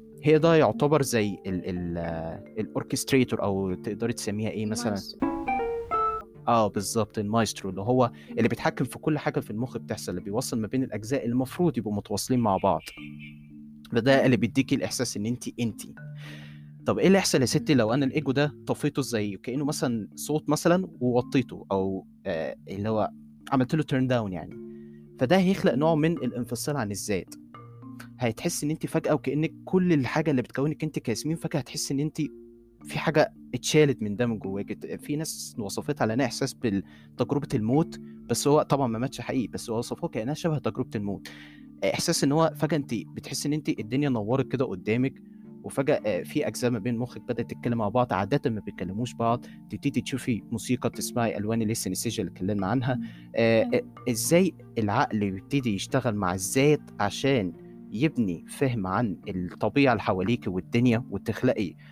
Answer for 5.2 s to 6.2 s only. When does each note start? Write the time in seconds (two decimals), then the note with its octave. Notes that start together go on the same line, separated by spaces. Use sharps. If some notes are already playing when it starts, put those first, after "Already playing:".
5.22 C#4 E4
5.47 B3 G5
5.59 A#4
5.91 A4 F5 E6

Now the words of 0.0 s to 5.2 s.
هي ده يعتبر زي ال orchestrator أو تقدري تسميها إيه مثلا.